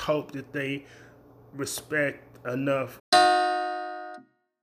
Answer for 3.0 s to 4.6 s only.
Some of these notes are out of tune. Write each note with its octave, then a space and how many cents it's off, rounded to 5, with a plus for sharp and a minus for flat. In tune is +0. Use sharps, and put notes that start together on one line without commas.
D#4 +0 F#4 -40